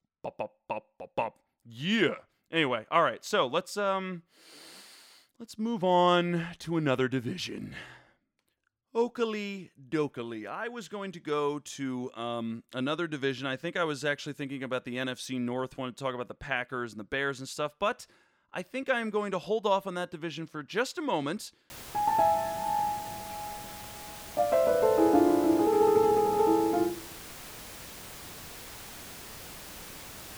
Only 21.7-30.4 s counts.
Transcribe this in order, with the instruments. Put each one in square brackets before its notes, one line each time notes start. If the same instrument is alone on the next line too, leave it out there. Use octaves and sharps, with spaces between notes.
[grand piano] G#5
A5
E5 G#5
D5 F5
C5 E5
B4 D5
A4 C5
E4 G#4
D4 F4
E4
E4
G#4
A4
G#4
A4
G#4
A4
G#4
A4
G#4
A4
G#4
A4
E4 G#4
F4